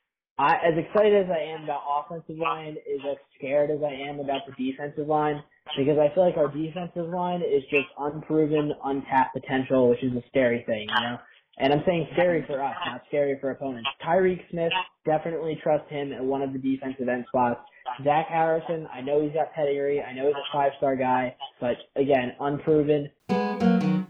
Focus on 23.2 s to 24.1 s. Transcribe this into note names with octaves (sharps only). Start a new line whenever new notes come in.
G#3 B3
F#3 A#3
D#3 F#3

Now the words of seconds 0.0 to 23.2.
I, as excited as I am about offensive line, is as scared as I am about the defensive line because I feel like our defensive line is just unproven, untapped potential, which is a scary thing, you know? And I'm saying scary for us, not scary for opponents. Tyreke Smith, definitely trust him at one of the defensive end spots. Zach Harrison, I know he's got pedigree. I know he's a five-star guy, but again, unproven.